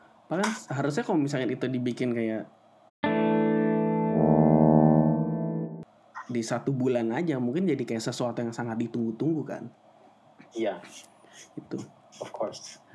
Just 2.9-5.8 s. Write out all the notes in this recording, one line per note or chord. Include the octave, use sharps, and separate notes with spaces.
E3 A3 D4
D#2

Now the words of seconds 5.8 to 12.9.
di satu bulan aja mungkin jadi kayak sesuatu yang sangat ditunggu-tunggu kan Iya, itu of course.